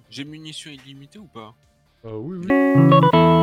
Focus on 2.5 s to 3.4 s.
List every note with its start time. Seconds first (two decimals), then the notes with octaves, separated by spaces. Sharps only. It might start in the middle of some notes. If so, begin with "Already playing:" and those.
Already playing: C#4 F#4
2.75 C#3 E3
2.92 C#5
3.03 B4
3.13 E2 E4 A4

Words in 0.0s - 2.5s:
J'ai munitions illimitées ou pas? Euh, oui, Il oui.